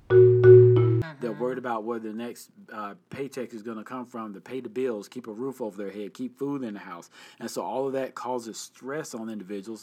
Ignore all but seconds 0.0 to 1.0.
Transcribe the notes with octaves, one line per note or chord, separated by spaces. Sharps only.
A#2 F#4
A#2 F#4
A#2 E4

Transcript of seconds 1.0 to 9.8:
They're worried about where the next uh, paycheck is going to come from to pay the bills, keep a roof over their head, keep food in the house, and so all of that causes stress on individuals.